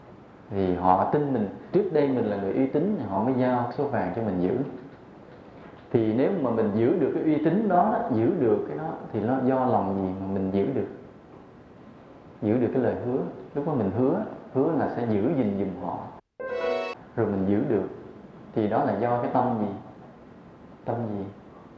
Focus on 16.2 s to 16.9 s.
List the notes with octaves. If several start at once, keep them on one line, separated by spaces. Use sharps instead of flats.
C5
F#4 A#4 B4 C#5 E5
B4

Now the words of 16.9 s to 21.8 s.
rồi mình giữ được. Thì đó là do cái tâm gì? Tâm gì?